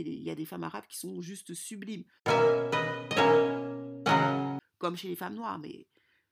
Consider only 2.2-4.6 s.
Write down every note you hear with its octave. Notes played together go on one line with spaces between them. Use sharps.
B2 A#3 C#4 E5 G#5
B4 D#5
D#5
B2 A#3 C#4 C#5 E5
C#3 F#3 C#4 D#5 F#5